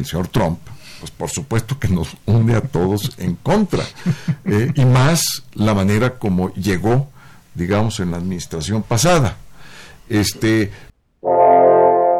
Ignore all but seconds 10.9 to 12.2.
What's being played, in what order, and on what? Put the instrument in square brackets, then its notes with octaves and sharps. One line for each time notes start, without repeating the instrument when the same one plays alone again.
[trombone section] F2 C3 F3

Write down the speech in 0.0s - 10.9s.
el señor Trump, pues por supuesto que nos une a todos en contra. Eh, y más la manera como llegó, digamos, en la administración pasada. Este,